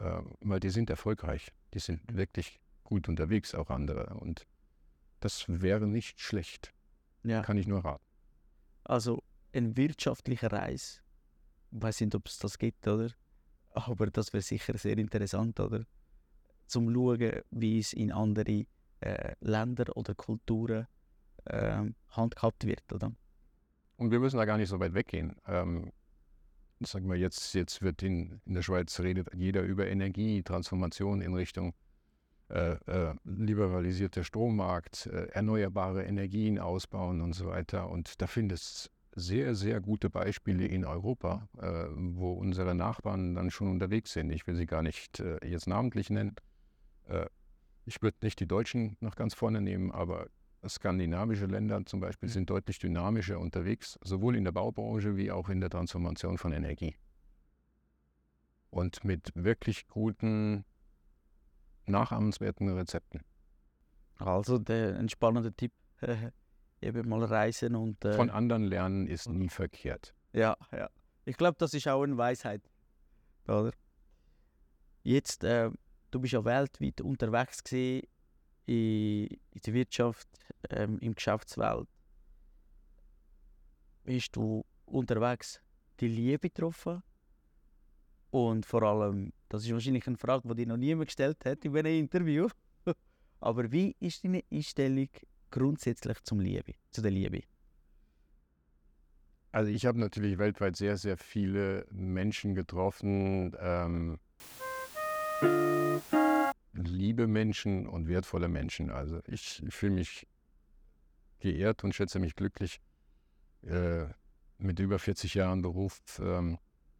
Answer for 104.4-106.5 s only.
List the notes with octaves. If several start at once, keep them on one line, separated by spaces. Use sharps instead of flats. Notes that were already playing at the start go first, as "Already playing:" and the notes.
C5
D#5
D3 F4 E5
C#4 D#4 F5